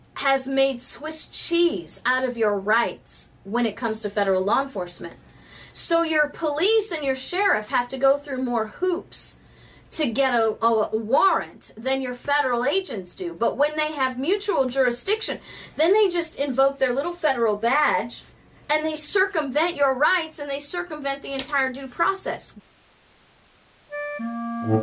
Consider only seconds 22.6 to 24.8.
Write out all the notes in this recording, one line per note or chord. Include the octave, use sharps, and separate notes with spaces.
D5
A#3
A2